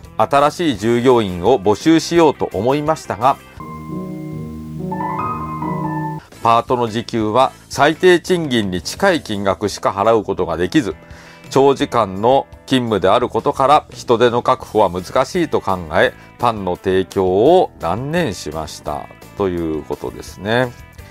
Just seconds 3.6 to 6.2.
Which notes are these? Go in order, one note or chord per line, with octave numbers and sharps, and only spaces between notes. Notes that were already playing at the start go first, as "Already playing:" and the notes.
Already playing: D#2 C6
D#3 F#3
D#2
D#3 F#3
A5
B5
C6
D#2 D#6
C6
D#3 F#3 B5
A5